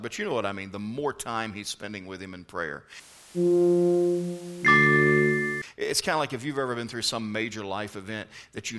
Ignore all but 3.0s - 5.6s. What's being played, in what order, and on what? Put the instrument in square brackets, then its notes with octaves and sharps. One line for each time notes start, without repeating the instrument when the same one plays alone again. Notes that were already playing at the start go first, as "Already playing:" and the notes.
[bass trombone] F3
[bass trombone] D2 [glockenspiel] D6 A6 C7